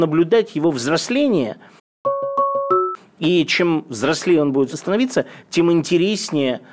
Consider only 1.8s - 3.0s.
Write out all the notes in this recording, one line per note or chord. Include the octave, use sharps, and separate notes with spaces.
C#5 C#6
C#5
C#5 C#6
C#5
F#4 E6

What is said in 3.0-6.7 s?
и чем взрослее он будет становиться, тем интереснее